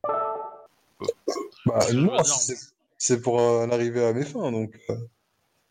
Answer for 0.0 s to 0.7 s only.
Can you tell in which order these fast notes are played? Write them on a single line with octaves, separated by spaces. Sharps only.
D5 A4 E5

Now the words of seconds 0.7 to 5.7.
Bah non, dire. c'est pour en arriver à mes fins, donc.